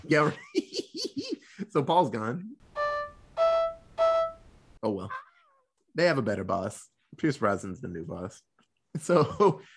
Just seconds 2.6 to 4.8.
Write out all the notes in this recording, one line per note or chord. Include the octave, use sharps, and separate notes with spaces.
D5
E5
E5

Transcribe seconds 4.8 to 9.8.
Oh well. They have a better boss. Pierce Brosnan's the new boss. So